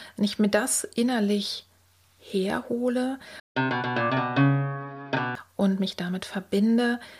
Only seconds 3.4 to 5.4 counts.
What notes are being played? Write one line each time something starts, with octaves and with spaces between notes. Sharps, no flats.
C3
B2
B2
A#2
C3
B2
C#3
C3
B2